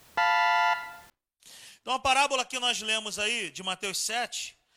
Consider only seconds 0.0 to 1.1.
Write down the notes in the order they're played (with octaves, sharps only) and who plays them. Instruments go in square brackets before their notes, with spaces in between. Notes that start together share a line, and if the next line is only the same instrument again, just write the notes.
[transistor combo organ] F5 A5 B5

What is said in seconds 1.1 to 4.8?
Então a parábola que nós lemos aí, de Mateus 7,